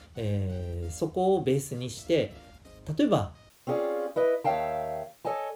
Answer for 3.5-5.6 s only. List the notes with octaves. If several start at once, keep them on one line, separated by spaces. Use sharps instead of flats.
C4 C#4 F4 G#4 D5
E4 B4 D#5
D#2 C#5 E5 F5 G5 A5
A4 C#5 D#5 G#5 A5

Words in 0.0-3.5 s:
えー、そこをベースにして例えば